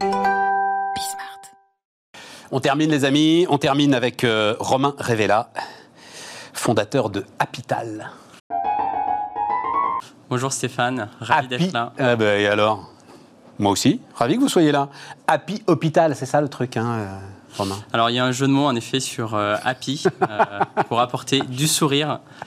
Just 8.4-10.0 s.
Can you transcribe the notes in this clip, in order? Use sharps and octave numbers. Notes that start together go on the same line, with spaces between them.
F5 G5
F#5 G#5
G5 A5
F#5 G#5
F#5 G#5
G#5 A#5
A5 B5
A#5 C6
B5 C#6
A#5 C6